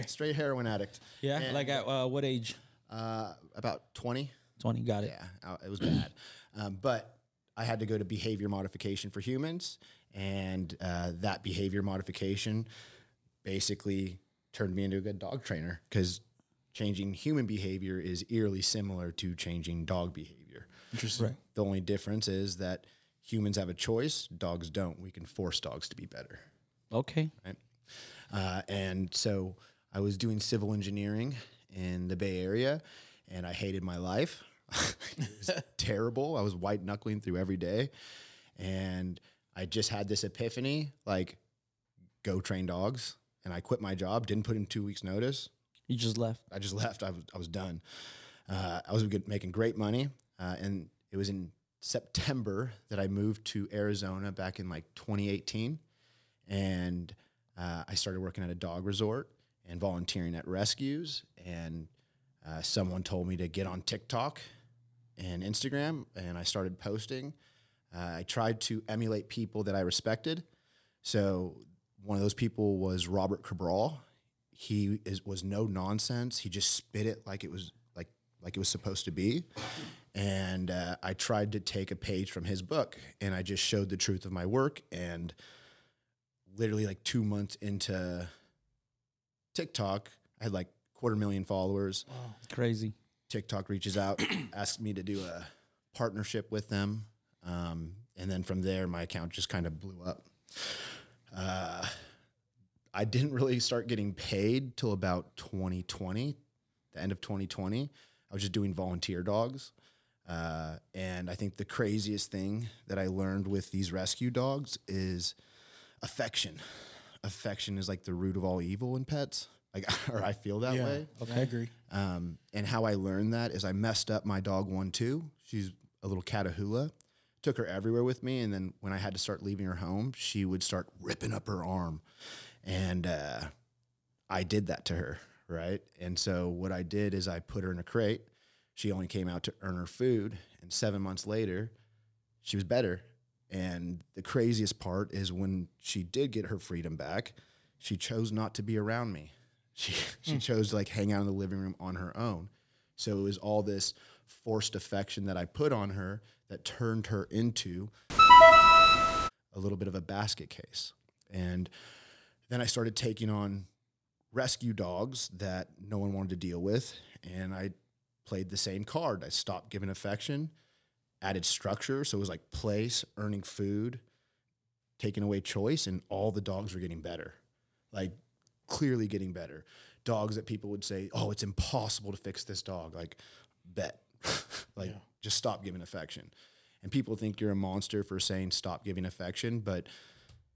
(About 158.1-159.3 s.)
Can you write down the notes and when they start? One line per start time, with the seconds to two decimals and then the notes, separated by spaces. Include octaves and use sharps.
158.19 E6
158.30 B5
158.41 E5
158.52 E6